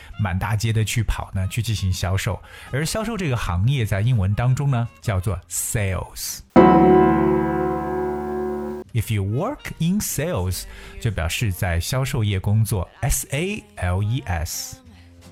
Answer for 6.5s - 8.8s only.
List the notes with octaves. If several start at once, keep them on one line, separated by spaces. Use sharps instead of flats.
D2 E3 F#3 C5 B5